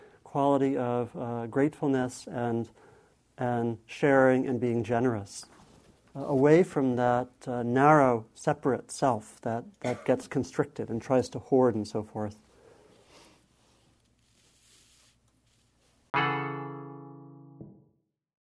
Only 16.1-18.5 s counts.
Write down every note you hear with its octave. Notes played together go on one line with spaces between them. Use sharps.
C#3 E3 G#4 A4 F#5